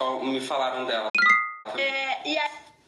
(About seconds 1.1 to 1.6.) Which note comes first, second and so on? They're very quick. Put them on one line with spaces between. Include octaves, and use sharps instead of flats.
D#7 F6 B6 D#6 C7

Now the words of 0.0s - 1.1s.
me falaram dela.